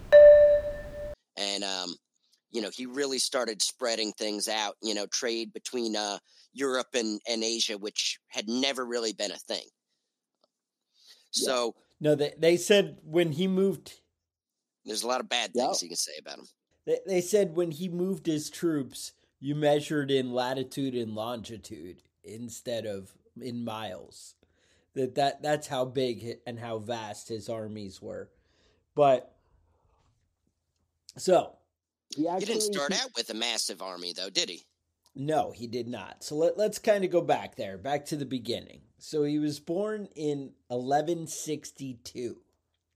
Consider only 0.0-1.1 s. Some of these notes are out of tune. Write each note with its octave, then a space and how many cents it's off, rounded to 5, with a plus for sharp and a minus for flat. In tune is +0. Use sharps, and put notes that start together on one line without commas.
D5 +5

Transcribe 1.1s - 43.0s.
And um you know he really started spreading things out you know trade between uh europe and and asia which had never really been a thing. So No, they, they said when he moved, there's a lot of bad things you can say about him. They, they said when he moved his troops, you measured in latitude and longitude instead of in miles. That that that's how big and how vast his armies were. But so He he actually didn't start out with a massive army though did he No, he did not. So let, let's kind of go back there, back to the beginning. So he was born in 1162.